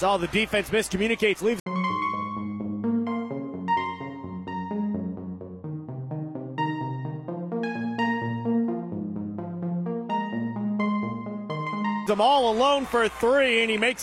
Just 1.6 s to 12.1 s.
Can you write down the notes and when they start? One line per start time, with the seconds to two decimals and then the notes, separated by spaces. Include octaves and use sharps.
1.66 F#3 C6
1.76 C#6
1.84 C6
1.90 G#2
2.02 C#6
2.13 G#2
2.37 G#2
2.60 G#2
2.84 A#3
3.07 A#3 C6
3.31 C#3
3.54 F#2
3.68 A#5
3.77 F#2 C6
4.00 C#3
4.24 F#2
4.47 F#2 A#5
4.71 G#3
4.94 F#2
5.17 F#2
5.41 F#2
5.64 D#3
5.88 C3
6.11 D#3
6.35 C3
6.58 D#3 A#5
6.81 C3
7.05 D#3
7.28 F3
7.52 A#3
7.63 G#5
7.75 A#2
7.98 A#3 A#5
8.22 A#2
8.45 A#3
8.68 F3
8.92 G#2
9.16 G#2
9.38 F3
9.62 F3
9.86 A#3
10.09 G#3 A#5
10.33 A#2
10.56 G#3
10.79 G#3 C6
11.03 A#2
11.26 G#3
11.50 D#3 C6
11.67 C6
11.73 G#3
11.84 A#5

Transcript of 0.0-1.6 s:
Oh, the defense miscommunicates. Leaves